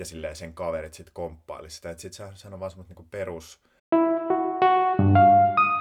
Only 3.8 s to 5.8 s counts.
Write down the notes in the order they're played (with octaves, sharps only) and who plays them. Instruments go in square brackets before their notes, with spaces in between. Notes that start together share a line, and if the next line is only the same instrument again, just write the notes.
[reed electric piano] E4
F#4
F#4
G2
F5
D#6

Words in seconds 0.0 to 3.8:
ja silleen sen kaverit sitten komppailisi sitä. Että sitten sehän on vaan semmoista niinku perus...